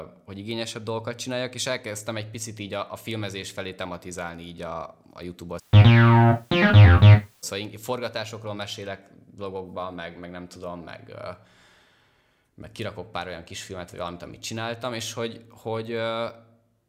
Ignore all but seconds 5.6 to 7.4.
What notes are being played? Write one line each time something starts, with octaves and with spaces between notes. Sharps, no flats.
G#2
A#2
F3
G#3
G#2
F2
G#2